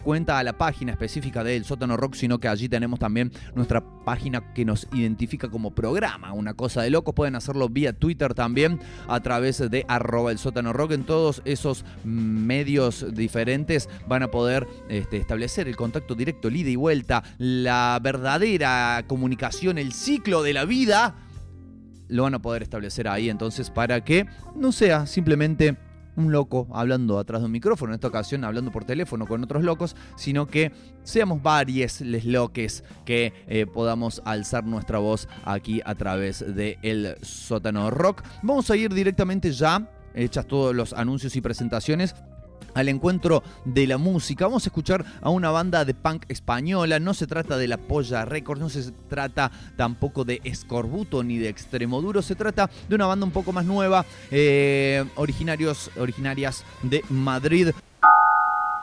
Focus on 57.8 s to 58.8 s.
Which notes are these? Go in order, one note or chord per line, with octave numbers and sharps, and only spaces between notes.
F#5 G#5 A5 D#6 F6 F#6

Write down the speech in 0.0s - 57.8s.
cuenta, a la página específica del sótano rock, sino que allí tenemos también nuestra página que nos identifica como programa, una cosa de locos. Pueden hacerlo vía Twitter también a través de arroba el sótano rock. En todos esos medios diferentes van a poder este, establecer el contacto directo, ida y vuelta, la verdadera comunicación, el ciclo de la vida, lo van a poder establecer ahí entonces para que no sea simplemente un loco hablando atrás de un micrófono, en esta ocasión hablando por teléfono con otros locos, sino que seamos varios les loques que eh, podamos alzar nuestra voz aquí a través de el sótano rock. Vamos a ir directamente ya, hechas todos los anuncios y presentaciones, al encuentro de la música. Vamos a escuchar a una banda de punk española. No se trata de la Polla Records, no se trata tampoco de Escorbuto ni de Extremoduro. Se trata de una banda un poco más nueva, eh, originarios, originarias de Madrid.